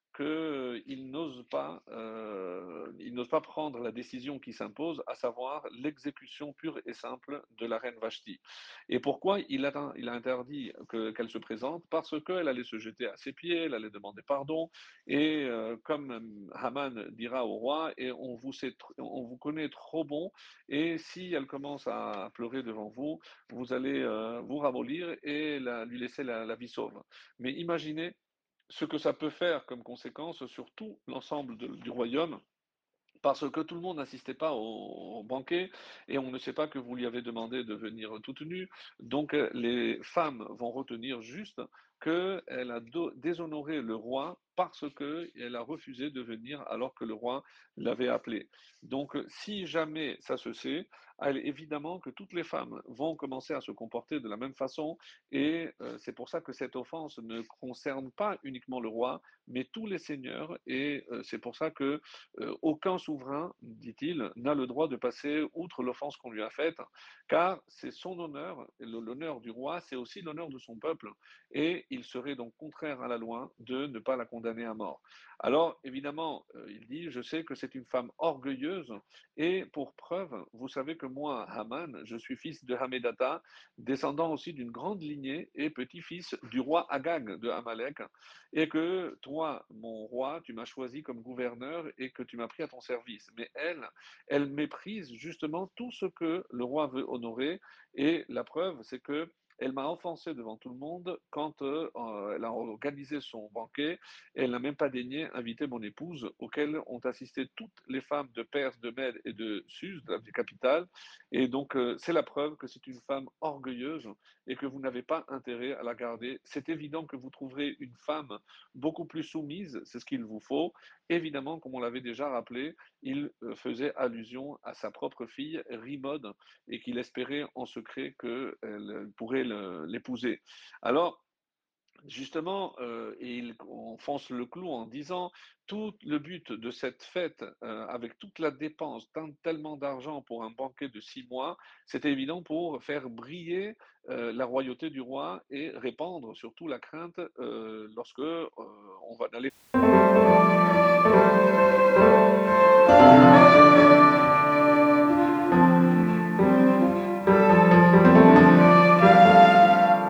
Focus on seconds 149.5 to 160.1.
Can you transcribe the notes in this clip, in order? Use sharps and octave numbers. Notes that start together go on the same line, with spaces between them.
C4
A3 C5
G3
A3
F3 D5
D5
A3
G3 C5
G3
A3
C5
D4 F5
C3
D3
F3
D5
D3
D3 D5
D5
F4
F3 C4
A3
G3 C4
F4
G3 A4
F3
F3
G3
C4
A3
D3
F3
D5
G3 F5
A3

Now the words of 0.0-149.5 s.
qu'il n'ose pas, euh, il n'ose pas prendre la décision qui s'impose, à savoir l'exécution pure et simple de la reine Vashti. Et pourquoi il a, il a interdit qu'elle se présente? Parce qu'elle allait se jeter à ses pieds, elle allait demander pardon, et euh, comme Haman dira au roi, et on vous, sait, on vous connaît trop bon, et si elle commence à pleurer devant vous, vous allez euh, vous ramollir et lui laisser la, la vie sauve. Mais imaginez ce que ça peut faire comme conséquence sur tout l'ensemble du royaume, parce que tout le monde n'assistait pas au, banquet et on ne sait pas que vous lui avez demandé de venir toute nue. Donc les femmes vont retenir juste qu'elle a déshonoré le roi parce qu'elle a refusé de venir alors que le roi l'avait appelé. Donc, si jamais ça se sait, évidemment que toutes les femmes vont commencer à se comporter de la même façon, et euh, c'est pour ça que cette offense ne concerne pas uniquement le roi, mais tous les seigneurs, et euh, c'est pour ça que euh, aucun souverain, dit-il, n'a le droit de passer outre l'offense qu'on lui a faite, car c'est son honneur, l'honneur du roi, c'est aussi l'honneur de son peuple, il serait donc contraire à la loi de ne pas la condamner à mort. Alors, évidemment, euh, il dit, je sais que c'est une femme orgueilleuse, et pour preuve, vous savez que moi, Haman, je suis fils de Hamedata, descendant aussi d'une grande lignée et petit-fils du roi Agag de Amalek, et que toi, mon roi, tu m'as choisi comme gouverneur et que tu m'as pris à ton service. Mais elle, elle méprise justement tout ce que le roi veut honorer, et la preuve, c'est que elle m'a offensé devant tout le monde quand euh, elle a organisé son banquet et elle n'a même pas daigné inviter mon épouse, auquel ont assisté toutes les femmes de Perse, de Mède et de Suse, de la capitale. Et donc, euh, c'est la preuve que c'est une femme orgueilleuse et que vous n'avez pas intérêt à la garder. C'est évident que vous trouverez une femme beaucoup plus soumise, c'est ce qu'il vous faut. Évidemment, comme on l'avait déjà rappelé, il euh, faisait allusion à sa propre fille, Rimode, et qu'il espérait en secret qu'elle pourrait l'épouser. Alors, justement, euh, il enfonce le clou en disant tout le but de cette fête, euh, avec toute la dépense, tant, tellement d'argent pour un banquet de six mois, c'était évident pour faire briller euh, la royauté du roi et répandre surtout la crainte euh, lorsque on va aller